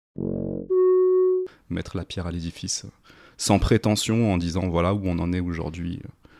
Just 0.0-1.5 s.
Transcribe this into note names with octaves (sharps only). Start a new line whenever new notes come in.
F#1
F#4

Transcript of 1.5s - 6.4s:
mettre la pierre à l'édifice, sans prétention, en disant voilà où on en est aujourd'hui.